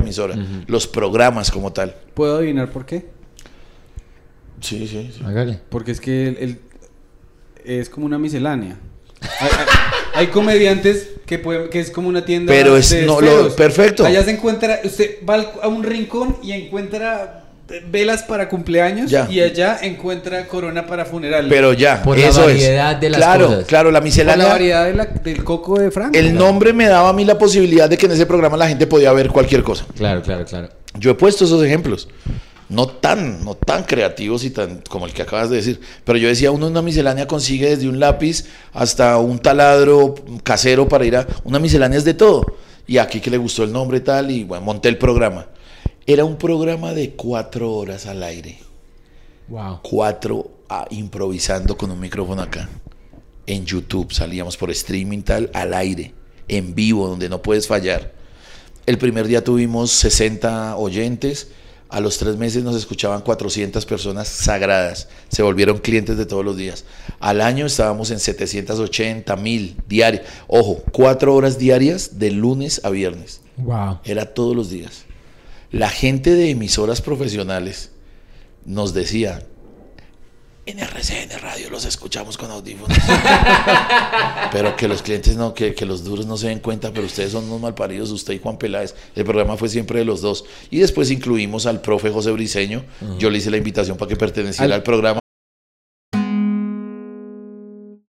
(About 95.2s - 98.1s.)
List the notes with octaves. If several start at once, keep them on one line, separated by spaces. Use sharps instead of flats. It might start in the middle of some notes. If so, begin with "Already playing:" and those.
G#3 B3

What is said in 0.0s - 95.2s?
emisora, los programas como tal. ¿Puedo adivinar por qué? Sí, sí, sí. Hágale. Porque es que él, él es como una miscelánea. Hay, hay- hay comediantes que pueden, que es como una tienda Pero es- de no, lo- perfecto. Allá se encuentra, usted va a un rincón y encuentra velas para cumpleaños Ya. y allá encuentra corona para funeral. Pero ya, Por la eso variedad es. de las claro, cosas. claro, la Por la miscelánea. variedad de la- del coco de Franco. El nombre me daba a mí la posibilidad de que en ese programa la gente podía ver cualquier cosa. Claro, claro, claro. Yo he puesto esos ejemplos. No tan, no tan creativos y tan como el que acabas de decir. Pero yo decía, uno en una miscelánea consigue desde un lápiz hasta un taladro casero para ir a. Una miscelánea es de todo. Y aquí que le gustó el nombre y tal, y bueno, monté el programa. Era un programa de cuatro horas al aire. Wow. Cuatro ah, improvisando con un micrófono acá. En YouTube salíamos por streaming tal, al aire, en vivo, donde no puedes fallar. El primer día tuvimos 60 oyentes, A los tres meses nos escuchaban 400 personas sagradas. Se volvieron clientes de todos los días. Al año estábamos en 780 mil diarios. Ojo, cuatro horas diarias de lunes a viernes. Wow. Era todos los días. La gente de emisoras profesionales nos decía, en RCN Radio los escuchamos con audífonos. pero que los clientes no, que, que, los duros no se den cuenta, pero ustedes son unos malparidos, usted y Juan Peláez. El programa fue siempre de los dos. Y después incluimos al profe José Briseño. Uh -huh. Yo le hice la invitación para que perteneciera al, al, programa.